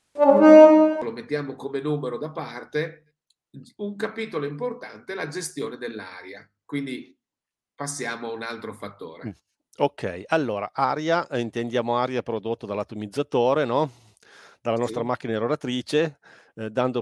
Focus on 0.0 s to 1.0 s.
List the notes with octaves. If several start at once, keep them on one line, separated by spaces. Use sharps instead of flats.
D4
C#4
G#3
D#4